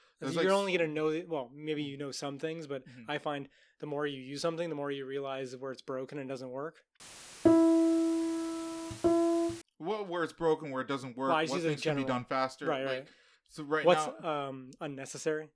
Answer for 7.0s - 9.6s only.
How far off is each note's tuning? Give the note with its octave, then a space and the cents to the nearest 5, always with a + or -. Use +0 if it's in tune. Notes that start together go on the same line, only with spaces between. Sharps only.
E4 -5
E4 +35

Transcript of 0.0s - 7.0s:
There's, You're like, only gonna know that. Well, maybe you know some things, but Mhm. I find the more you use something, the more you realize where it's broken and doesn't work.